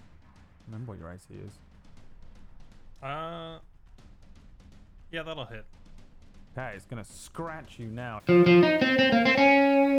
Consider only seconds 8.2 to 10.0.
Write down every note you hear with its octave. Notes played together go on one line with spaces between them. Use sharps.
F3
F3
D#4
C4
C4
A#3
C4
C#4